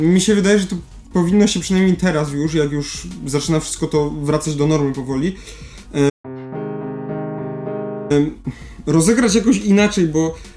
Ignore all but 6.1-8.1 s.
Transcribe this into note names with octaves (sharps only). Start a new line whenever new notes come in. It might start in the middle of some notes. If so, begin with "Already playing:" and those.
C3
D#3 G#3
C3
D#3 G#3
C3
D#3 G#3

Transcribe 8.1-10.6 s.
rozegrać jakoś inaczej, bo